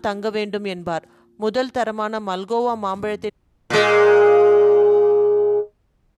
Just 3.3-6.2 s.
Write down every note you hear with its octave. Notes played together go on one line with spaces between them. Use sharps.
A#2 G#3